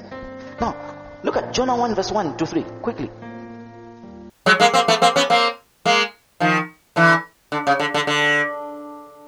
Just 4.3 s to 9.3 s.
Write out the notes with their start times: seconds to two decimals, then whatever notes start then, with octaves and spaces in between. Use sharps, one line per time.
4.46 F#3 G#3
4.60 G#3 A#3
4.74 A#3 C4
4.88 A3 B3
5.02 A#3 C4
5.16 B3 C#4
5.30 A#3 C4
5.85 G#3 A#3
6.40 D#3 F3
6.96 D3 E3
7.52 D3
7.67 C#3
7.80 D3
7.94 D3
8.07 D3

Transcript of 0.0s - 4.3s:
Now, look at Jonah 1 verse 1 to 3, quickly.